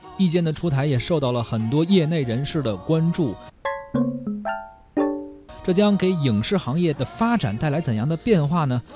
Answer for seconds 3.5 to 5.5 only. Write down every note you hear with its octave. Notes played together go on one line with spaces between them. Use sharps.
C#5 A5 C6 G#6 B6
C#3 A#3 B3 C5 C#5
G#3
E5 G5 A5 F6
D4 G4 A4 C#5 A5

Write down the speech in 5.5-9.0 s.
这将给影视行业的发展带来怎样的变化呢？